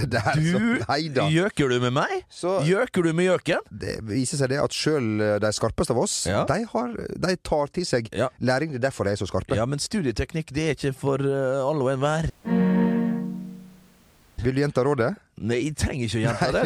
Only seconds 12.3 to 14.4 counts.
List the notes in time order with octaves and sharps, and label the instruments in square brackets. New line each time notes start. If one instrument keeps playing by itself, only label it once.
[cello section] D#3 F#3 A#3